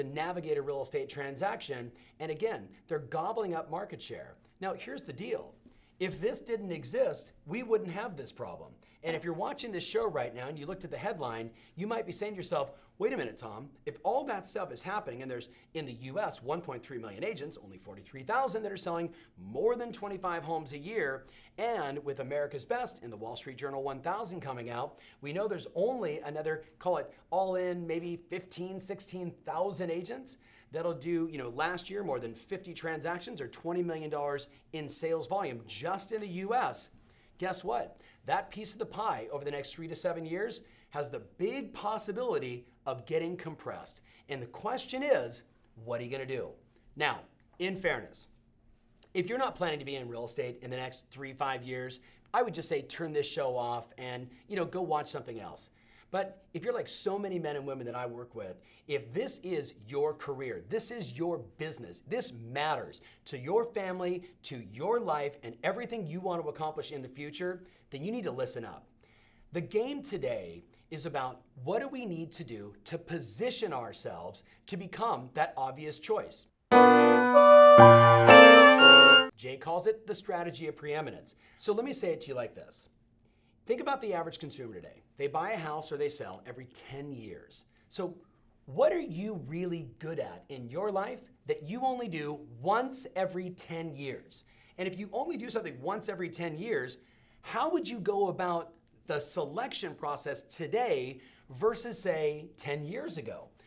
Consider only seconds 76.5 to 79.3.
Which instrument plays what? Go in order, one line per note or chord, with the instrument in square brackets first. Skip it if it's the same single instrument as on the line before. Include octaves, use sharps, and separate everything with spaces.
[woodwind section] A#2 D4 [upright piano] B3 B4
[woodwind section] D5
[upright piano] A#2 G5 B5
[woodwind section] A#3 [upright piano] C4 A4 E7 [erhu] D5
[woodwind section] E2 C#3 C#4 [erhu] F6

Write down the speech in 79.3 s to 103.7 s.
Jay calls it the strategy of preeminence. So let me say it to you like this. Think about the average consumer today. They buy a house or they sell every 10 years. So what are you really good at in your life that you only do once every 10 years? And if you only do something once every 10 years, how would you go about the selection process today versus, say, 10 years ago?